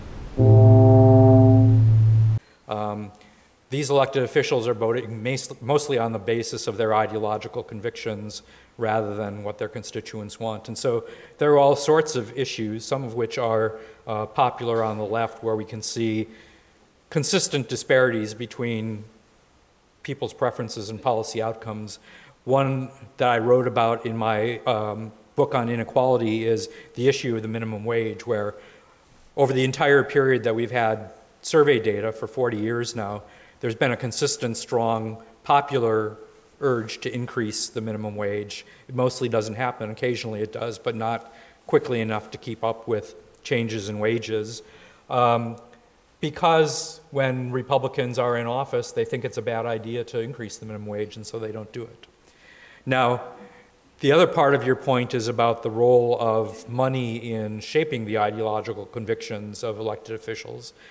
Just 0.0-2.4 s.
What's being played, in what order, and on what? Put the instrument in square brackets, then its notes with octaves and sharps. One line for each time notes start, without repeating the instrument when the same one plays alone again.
[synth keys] A2 [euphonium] C3